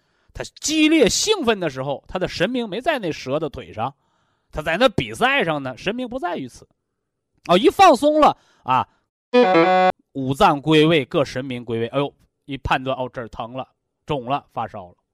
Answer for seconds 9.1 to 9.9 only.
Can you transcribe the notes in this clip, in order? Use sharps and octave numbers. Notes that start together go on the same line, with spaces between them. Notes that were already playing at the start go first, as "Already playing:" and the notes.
B3
F#3
E3
F#3